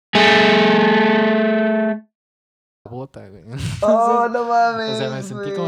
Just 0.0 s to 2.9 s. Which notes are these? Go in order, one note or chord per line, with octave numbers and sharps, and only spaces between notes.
A3 G#4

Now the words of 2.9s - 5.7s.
bota, güey. oh, no mames. O sea, me sentí como